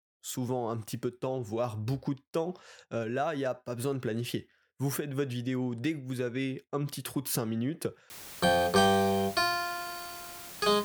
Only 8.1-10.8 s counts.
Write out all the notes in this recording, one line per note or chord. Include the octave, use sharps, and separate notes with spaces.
F2 G5
G2 G4 G5
F4
G#3 G#4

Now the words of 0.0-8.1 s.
souvent un petit peu de temps, voire beaucoup de temps. Euh, là, il n'y a pas besoin de planifier. Vous faites votre vidéo dès que vous avez un petit trou de 5 minutes.